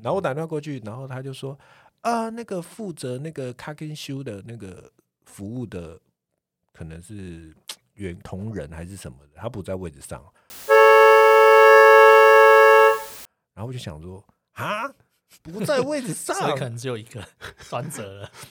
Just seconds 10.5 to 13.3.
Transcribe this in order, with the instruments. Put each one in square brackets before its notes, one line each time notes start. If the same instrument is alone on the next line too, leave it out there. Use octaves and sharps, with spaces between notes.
[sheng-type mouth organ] A4 C#5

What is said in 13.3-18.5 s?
然后我就想说啊，不在位置上， 可能只有一个转折了。